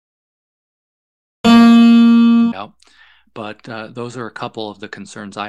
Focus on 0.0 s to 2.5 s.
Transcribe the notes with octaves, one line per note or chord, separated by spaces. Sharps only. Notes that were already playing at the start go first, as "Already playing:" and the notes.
A#3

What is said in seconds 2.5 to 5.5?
out, but uh, those are a couple of the concerns I